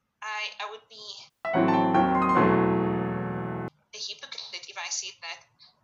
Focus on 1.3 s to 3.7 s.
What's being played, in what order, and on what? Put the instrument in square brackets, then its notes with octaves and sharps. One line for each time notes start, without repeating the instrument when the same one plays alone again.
[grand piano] E5
A1 A2 F#3 C4 F#5
A5
G5
D#2 D#3 F#3 C4 G5
C6
D#6
C6
E1 E2 B2 F#3 A3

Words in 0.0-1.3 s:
I I would be